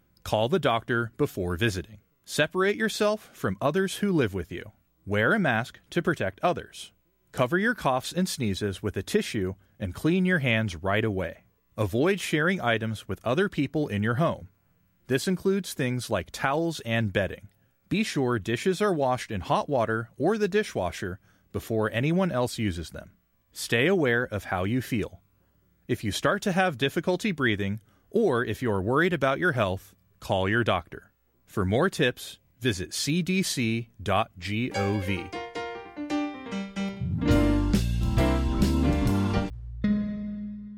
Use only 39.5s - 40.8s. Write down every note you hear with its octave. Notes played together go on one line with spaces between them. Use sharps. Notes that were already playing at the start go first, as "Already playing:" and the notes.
Already playing: A#1
G#3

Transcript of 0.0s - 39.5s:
Call the doctor before visiting. Separate yourself from others who live with you. Wear a mask to protect others. Cover your coughs and sneezes with a tissue and clean your hands right away. Avoid sharing items with other people in your home. This includes things like towels and bedding. Be sure dishes are washed in hot water or the dishwasher before anyone else uses them. Stay aware of how you feel. If you start to have difficulty breathing, or if you are worried about your health, call your doctor. For more tips, visit cdc.gov.